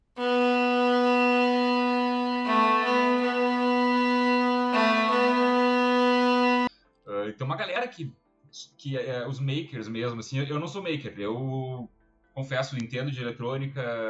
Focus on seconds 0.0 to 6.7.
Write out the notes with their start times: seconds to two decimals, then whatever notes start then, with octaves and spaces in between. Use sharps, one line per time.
0.18 B3
2.45 A3
2.84 B3
3.21 B3
4.73 A3
5.11 B3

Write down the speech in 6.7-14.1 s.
Uh, então uma galera que que é, os makers mesmo, assim, eu não sou maker, eu confesso, entendo de eletrônica,